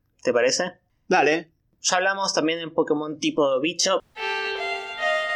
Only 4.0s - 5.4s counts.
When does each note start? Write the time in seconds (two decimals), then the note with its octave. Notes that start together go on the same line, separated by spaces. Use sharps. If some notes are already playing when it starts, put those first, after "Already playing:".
4.18 G4 A4
4.57 F5
4.98 D#5 F5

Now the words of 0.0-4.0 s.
¿Te parece? Dale. Ya hablamos también en Pokémon tipo bicho,